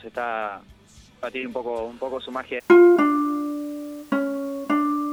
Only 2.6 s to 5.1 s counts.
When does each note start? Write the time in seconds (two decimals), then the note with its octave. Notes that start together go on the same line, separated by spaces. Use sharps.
2.70 F4
2.98 D4
4.12 C#4
4.70 D4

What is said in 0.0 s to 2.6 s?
está tiene un poco un poco su magia